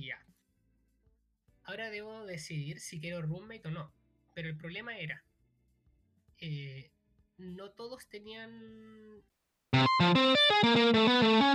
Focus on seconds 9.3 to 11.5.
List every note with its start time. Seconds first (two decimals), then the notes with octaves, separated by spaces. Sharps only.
9.74 C3
9.86 C6
10.00 F3
10.15 C4
10.35 D5
10.50 G#4
10.63 A#3
10.76 A#3
10.94 A3
11.07 B3
11.22 A3
11.41 C#4